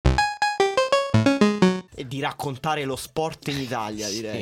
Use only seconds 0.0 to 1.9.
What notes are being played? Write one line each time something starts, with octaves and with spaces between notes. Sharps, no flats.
C2
G#5
G#5
G4
C5
C#5
A2
C#4
G#3
F#3